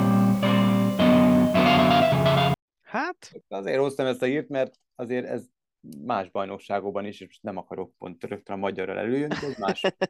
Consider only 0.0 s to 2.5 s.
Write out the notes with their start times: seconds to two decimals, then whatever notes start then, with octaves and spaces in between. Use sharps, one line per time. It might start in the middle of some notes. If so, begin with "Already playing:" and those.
Already playing: A#2 G3 C4 C#5
0.42 A#2 G3 C4 D5
0.99 F#2 D3 F#3 B3 D#5
1.54 F#2 D3 F#3 B3 E5
1.66 F5
1.79 E5
1.91 F5
2.02 E5
2.12 F2 C#3
2.26 E5
2.37 F5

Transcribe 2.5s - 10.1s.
Hát? Azért hoztam ezt a hírt, mert azért ez más bajnokságokban is, és nem akarok pont rögtön a magyarral előjönni, ez más,